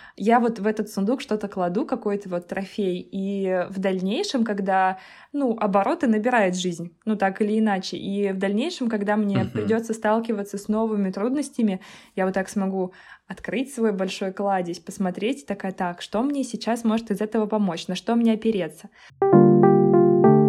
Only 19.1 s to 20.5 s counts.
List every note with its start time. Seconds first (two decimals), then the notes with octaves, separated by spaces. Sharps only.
19.22 G4
19.33 D3 G3 A#3 F4
19.63 G4
19.94 F4
20.24 D3 A3 G4